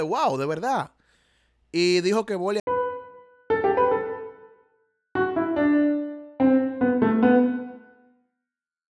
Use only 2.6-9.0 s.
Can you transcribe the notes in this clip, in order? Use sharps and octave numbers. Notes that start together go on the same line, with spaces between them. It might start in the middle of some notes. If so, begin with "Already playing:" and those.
B4
A4
G4
B4
A4
F#4
E4
D4
C4
B3
A3
B3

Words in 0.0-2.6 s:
wow, de verdad. Y dijo que Boli